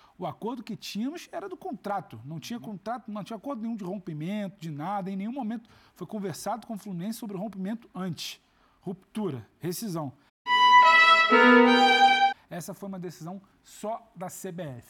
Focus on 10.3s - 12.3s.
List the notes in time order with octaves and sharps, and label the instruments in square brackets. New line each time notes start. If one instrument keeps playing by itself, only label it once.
[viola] B5
E5
B3 A#4
G5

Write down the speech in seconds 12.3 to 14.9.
Essa foi uma decisão só da CBF.